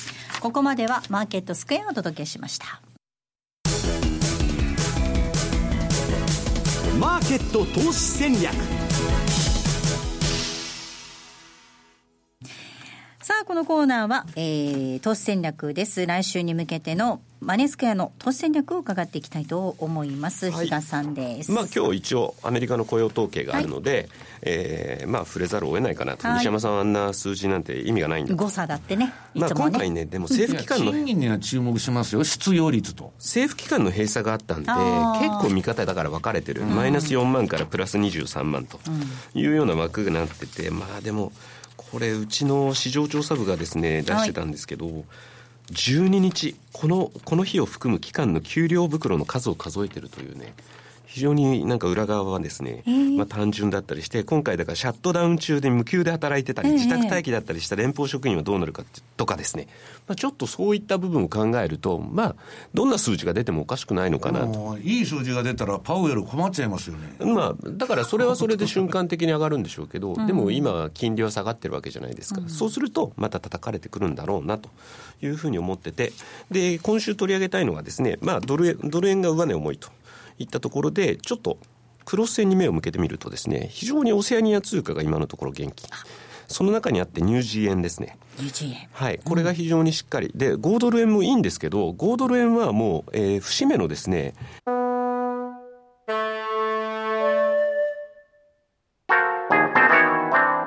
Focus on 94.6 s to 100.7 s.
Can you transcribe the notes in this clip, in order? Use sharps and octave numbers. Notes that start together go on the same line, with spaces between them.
B3
A3
D5
F#4 A4 A#4 C5 F5
A#1 D#2 G#4 G#5
A#1 B2 C4 C5 A5
D#3 E3 B3 E4 F#4 C#5
E3 C4 D4